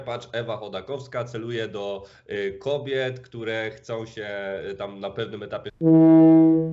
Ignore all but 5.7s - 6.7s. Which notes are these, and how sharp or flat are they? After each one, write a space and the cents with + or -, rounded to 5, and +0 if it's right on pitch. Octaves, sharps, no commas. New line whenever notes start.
E3 -35